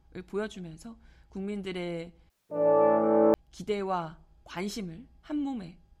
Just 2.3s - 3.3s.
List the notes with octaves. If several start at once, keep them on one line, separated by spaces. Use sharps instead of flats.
A2 E3 A3 D4
D4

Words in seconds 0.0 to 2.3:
보여주면서 국민들의